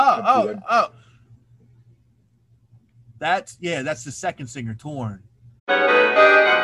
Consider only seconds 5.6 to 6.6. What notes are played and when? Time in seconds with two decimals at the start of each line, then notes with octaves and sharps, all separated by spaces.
5.68 G#2 G3 B3 C#4 C#5 F#5
5.86 B2 A3 C#4 D#4 B4
6.16 D4 G4 G#4 D#5
6.45 B2 F3 G#3 F#5